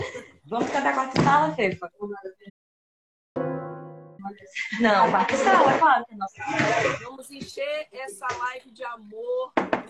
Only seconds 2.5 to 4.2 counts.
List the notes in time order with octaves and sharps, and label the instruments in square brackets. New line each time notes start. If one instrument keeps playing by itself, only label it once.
[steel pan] D#3 C4 F4 B4 C#5